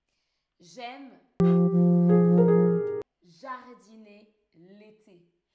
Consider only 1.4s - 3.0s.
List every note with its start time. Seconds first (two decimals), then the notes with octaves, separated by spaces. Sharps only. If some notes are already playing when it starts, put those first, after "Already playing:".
Already playing: F3 G4
1.71 F3
2.09 G#4
2.38 A#4
2.48 G#4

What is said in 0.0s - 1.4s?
J'aime